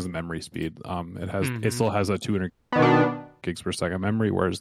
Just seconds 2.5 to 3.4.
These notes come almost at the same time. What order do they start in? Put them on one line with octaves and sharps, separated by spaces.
B3 D#3 B2 D4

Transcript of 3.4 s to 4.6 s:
gigs per second memory, whereas